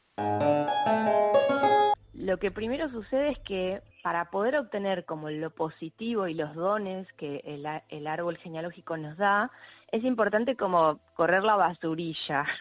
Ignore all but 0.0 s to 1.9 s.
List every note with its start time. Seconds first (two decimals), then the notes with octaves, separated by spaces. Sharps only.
0.18 G#2
0.40 D3
0.68 G#5
0.86 A3
1.06 G#3
1.34 C#5
1.49 C#4
1.63 G#4